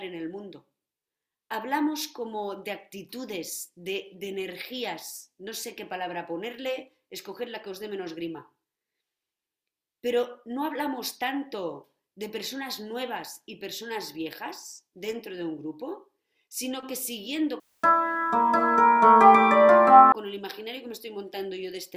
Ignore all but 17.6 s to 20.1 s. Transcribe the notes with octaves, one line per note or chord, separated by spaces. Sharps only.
E4
A#3
E4
A#4
A3
G4
D6
D5
F4
C4